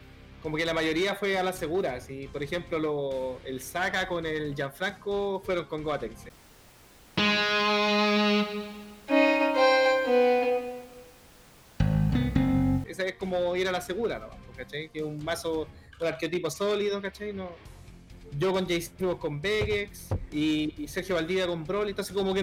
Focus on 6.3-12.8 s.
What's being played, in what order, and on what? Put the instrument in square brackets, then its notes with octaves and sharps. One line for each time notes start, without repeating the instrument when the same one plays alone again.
[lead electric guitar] G#3
[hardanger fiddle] C#4 D#4
C5 G5
B3
[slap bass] G#1
C2 B3
F#1 C4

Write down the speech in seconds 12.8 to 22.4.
Esa es como ir a la segura, ¿no? ¿Cachai? Que un mazo, un arquetipo sólido, ¿cachai? No, yo con Jay Stewart con Vegex y, y Sergio Valdivia con Brawl, entonces como que